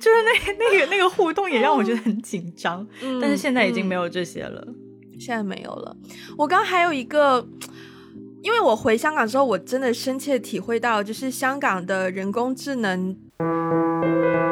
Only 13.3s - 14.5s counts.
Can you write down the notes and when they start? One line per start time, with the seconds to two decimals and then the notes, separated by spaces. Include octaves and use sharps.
13.40 E3
13.71 E3
14.02 E3 C5
14.23 B4
14.34 E3